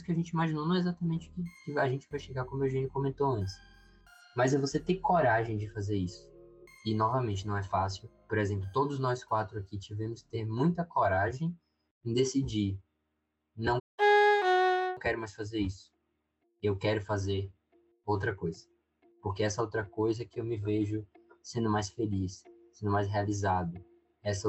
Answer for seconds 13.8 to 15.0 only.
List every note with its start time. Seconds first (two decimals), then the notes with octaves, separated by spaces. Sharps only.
14.00 G#4
14.44 F#4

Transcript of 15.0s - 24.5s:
quero mais fazer isso. Eu quero fazer outra coisa. Porque essa outra coisa é que eu me vejo sendo mais feliz, sendo mais realizado. Essa